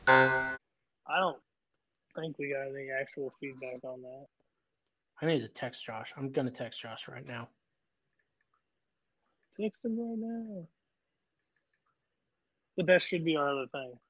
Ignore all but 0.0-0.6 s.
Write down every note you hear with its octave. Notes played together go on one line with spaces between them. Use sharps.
C3 F#6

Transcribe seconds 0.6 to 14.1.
I don't think we got any actual feedback on that. I need to text Josh. I'm gonna text Josh right now. Text him right now. The best should be our other thing.